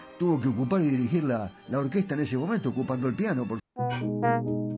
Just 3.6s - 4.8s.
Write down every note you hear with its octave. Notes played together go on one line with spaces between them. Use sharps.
B2 B3
G#3 D#4 G#4
B2 A#3
G#3 D#4 G#4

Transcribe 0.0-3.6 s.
tuvo que ocupar y dirigir la, la orquesta en ese momento, ocupando el piano, por